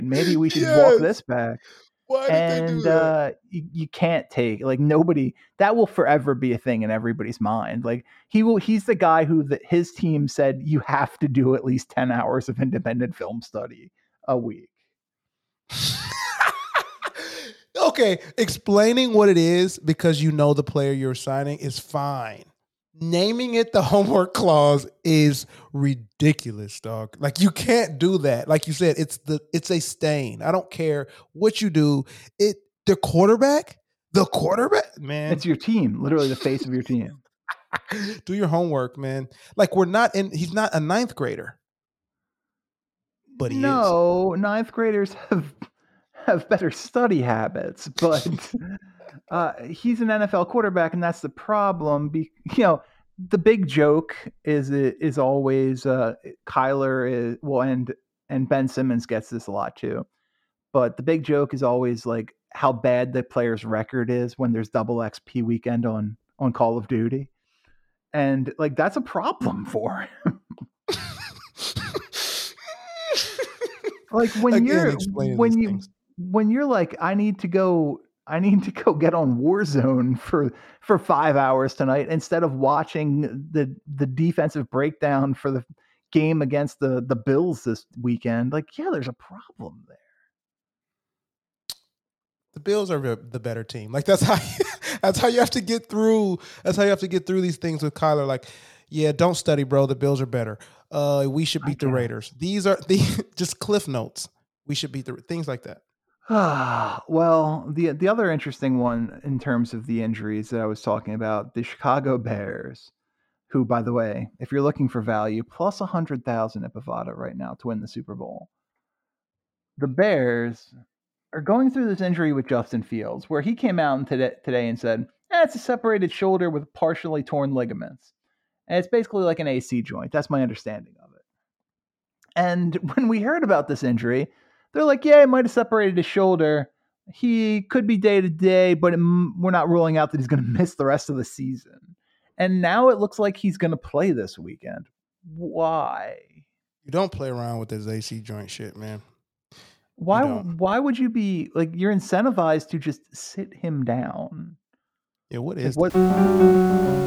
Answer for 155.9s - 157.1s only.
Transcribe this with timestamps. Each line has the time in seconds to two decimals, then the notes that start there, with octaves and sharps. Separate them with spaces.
155.94 F#3 F#4
156.10 G2
156.16 G3 G4
156.25 G2
156.39 F#3 F#4
156.54 F#3
156.69 G2
156.85 C#3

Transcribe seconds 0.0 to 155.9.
Maybe we should Yes. walk this back." Why did they do and that? uh, you, you can't take like nobody that will forever be a thing in everybody's mind. Like he will, he's the guy who the, his team said you have to do at least ten hours of independent film study a week. okay, explaining what it is because you know the player you're signing is fine. Naming it the homework clause is ridiculous, dog. Like you can't do that. Like you said, it's the it's a stain. I don't care what you do. It the quarterback, the quarterback, man. It's your team, literally the face of your team. do your homework, man. Like we're not in. He's not a ninth grader, but he is. no, ninth graders have have better study habits, but uh, he's an NFL quarterback, and that's the problem. Be, you know, the big joke is is always uh, Kyler is well, and and Ben Simmons gets this a lot too. But the big joke is always like how bad the player's record is when there's double XP weekend on on Call of Duty, and like that's a problem for him. like when Again, you're when you things. When you're like i need to go i need to go get on warzone for for five hours tonight instead of watching the the defensive breakdown for the game against the the bills this weekend like yeah there's a problem there the Bills are the the better team. Like that's how that's how you have to get through. That's how you have to get through these things with Kyler. Like, yeah, don't study, bro. The Bills are better. Uh, we should beat the. Raiders. These are the just cliff notes. We should beat the things like that. Ah, well, the the other interesting one in terms of the injuries that I was talking about, the Chicago Bears, who, by the way, if you're looking for value, plus a hundred thousand at Bovada right now to win the Super Bowl. The Bears are going through this injury with Justin Fields, where he came out today, today and said, eh, "It's a separated shoulder with partially torn ligaments, and it's basically like an AC joint." That's my understanding of it. And when we heard about this injury, they're like, yeah, he might have separated his shoulder. He could be day to day, but it, we're not ruling out that he's going to miss the rest of the season. And now it looks like he's going to play this weekend. Why? You don't play around with this AC joint shit, man. Why? Why would you be like? You're incentivized to just sit him down. Yeah, what is like, what?